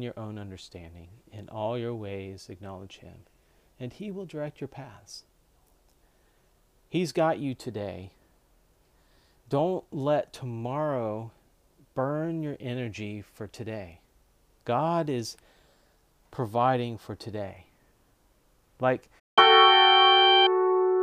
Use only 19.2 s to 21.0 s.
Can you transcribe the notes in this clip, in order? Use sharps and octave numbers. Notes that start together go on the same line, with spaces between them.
F#4 A4 G5 C#6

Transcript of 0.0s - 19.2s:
your own understanding. In all your ways acknowledge Him, and He will direct your paths. He's got you today. Don't let tomorrow burn your energy for today. God is providing for today. Like